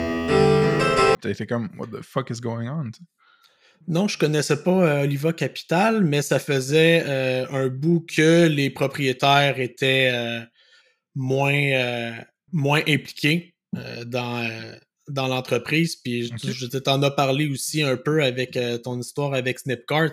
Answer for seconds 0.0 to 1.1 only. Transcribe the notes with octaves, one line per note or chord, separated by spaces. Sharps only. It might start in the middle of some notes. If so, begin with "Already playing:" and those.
Already playing: E2
D3 G3
E2
C5 E5
D3 G3 C5 E5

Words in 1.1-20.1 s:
T'as été comme, what the fuck is going on? Non, je connaissais pas euh, Oliva Capital, mais ça faisait euh, un bout que les propriétaires étaient euh, moins, moins impliqués dans, dans l'entreprise. Puis je, je t'en as parlé aussi un peu avec euh, ton histoire avec Snipcart,